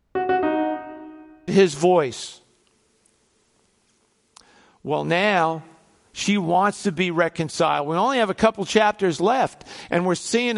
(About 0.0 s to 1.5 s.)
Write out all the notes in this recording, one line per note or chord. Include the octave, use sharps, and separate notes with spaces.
F#4
F#4
D#4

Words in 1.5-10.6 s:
his voice? Well, now she wants to be reconciled. We only have a couple chapters left, and we're seeing